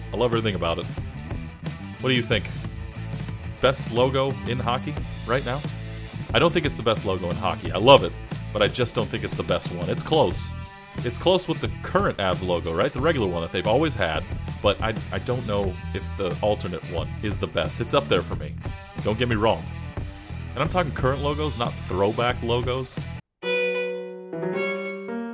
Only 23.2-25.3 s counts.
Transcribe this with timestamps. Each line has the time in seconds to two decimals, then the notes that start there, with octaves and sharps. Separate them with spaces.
23.43 F#3 B4
24.33 E3
24.42 F#3
24.53 G3 C#5
25.08 A#3